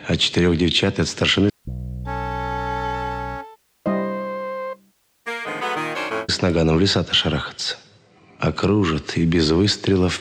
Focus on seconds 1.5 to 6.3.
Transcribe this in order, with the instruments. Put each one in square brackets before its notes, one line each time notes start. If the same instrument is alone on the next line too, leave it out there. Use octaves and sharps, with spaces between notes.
[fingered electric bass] B1
[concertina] C#4 [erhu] A4
[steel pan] G3 E4 D#5 [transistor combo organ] C5
[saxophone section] A#3
A2 D3 D#3 F3 G#3 B3
F#3 G#3 A3 B3
A#2 D#3
F#2 D#3 C#4 D4 C5 C#5
F2 A2 C#4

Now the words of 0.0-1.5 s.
от четырех девчат и от старшины